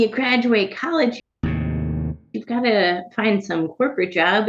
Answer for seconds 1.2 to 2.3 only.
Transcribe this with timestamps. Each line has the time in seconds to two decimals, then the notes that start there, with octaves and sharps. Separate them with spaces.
1.43 D#2 A2 C3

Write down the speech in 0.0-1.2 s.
you graduate college,